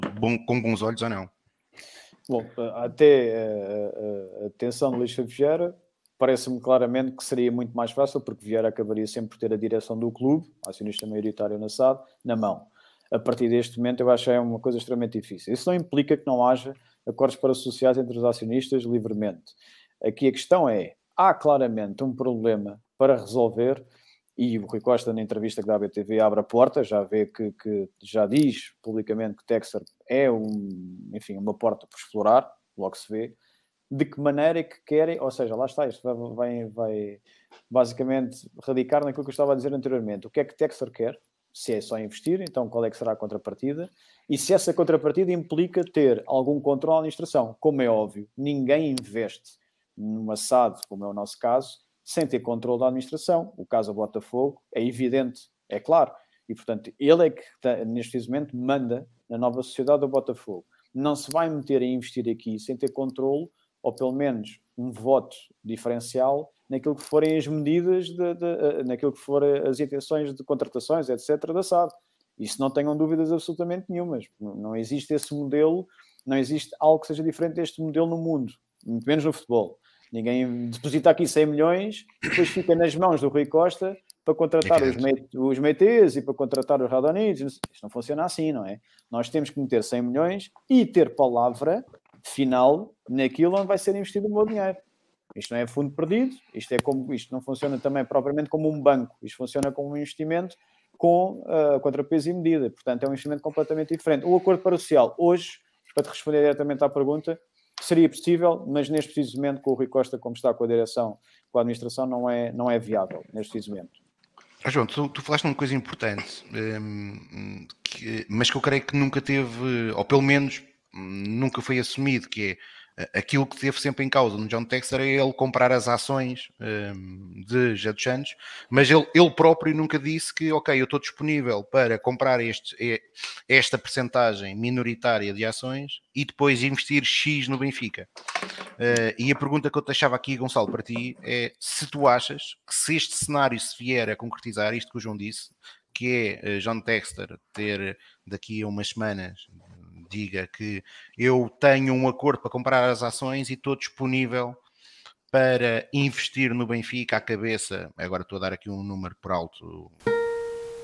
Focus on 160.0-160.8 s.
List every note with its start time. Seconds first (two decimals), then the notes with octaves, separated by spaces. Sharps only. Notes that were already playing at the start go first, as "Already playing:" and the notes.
160.07 A#4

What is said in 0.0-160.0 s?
bom, com bons olhos ou não. Bom, até a, a, a tensão de Luís Vieira parece-me claramente que seria muito mais fácil, porque Vieira acabaria sempre por ter a direção do clube, acionista maioritário na SAD, na mão. A partir deste momento, eu acho que é uma coisa extremamente difícil. Isso não implica que não haja acordos para associados entre os acionistas livremente. Aqui a questão é: há claramente um problema para resolver e o Rui Costa, na entrevista que dá à abre a porta, já vê que, que já diz publicamente que Texer é um, enfim, uma porta por explorar, logo se vê de que maneira é que querem, ou seja, lá está, isto vai, vai, vai, basicamente radicar naquilo que eu estava a dizer anteriormente. O que é que Texter quer? Se é só investir, então qual é que será a contrapartida? E se essa contrapartida implica ter algum controle à administração? Como é óbvio, ninguém investe numa SAD, como é o nosso caso, sem ter controle da administração. O caso do Botafogo é evidente, é claro. E, portanto, ele é que, neste momento, manda na nova sociedade do Botafogo. Não se vai meter a investir aqui sem ter controle ou pelo menos um voto diferencial naquilo que forem as medidas, de, de, eh, naquilo que forem as intenções de contratações, etc., da SAD. Isso não tenham dúvidas absolutamente nenhumas. Não existe esse modelo, não existe algo que seja diferente deste modelo no mundo, muito menos no futebol. Ninguém deposita aqui 100 milhões, depois fica nas mãos do Rui Costa para contratar os, meit, os e para contratar os radonites. Isto não funciona assim, não é? Nós temos que meter 100 milhões e ter palavra final naquilo onde vai ser investido o meu dinheiro. Isto não é fundo perdido, isto, é como, isto não funciona também propriamente como um banco, isto funciona como um investimento com uh, contrapeso e medida, portanto é um investimento completamente diferente. O acordo parasocial, hoje, para te responder diretamente à pergunta, seria possível, mas neste preciso momento, com o Rui Costa, como está com a direção, com a administração, não é, não é viável, neste preciso momento. Ah, João, tu, tu falaste uma coisa importante, um, que, mas que eu creio que nunca teve, ou pelo menos nunca foi assumido, que é aquilo que teve sempre em causa no John Texter é ele comprar as ações um, de Jadon Santos, mas ele, ele próprio nunca disse que, ok, eu estou disponível para comprar este, esta percentagem minoritária de ações e depois investir X no Benfica. Uh, e a pergunta que eu deixava aqui, Gonçalo, para ti é se tu achas que se este cenário se vier a concretizar, isto que o João disse, que é uh, John Texter ter daqui a umas semanas diga que eu tenho um acordo para comprar as ações e estou disponível para investir no Benfica à cabeça, agora estou a dar aqui um número por alto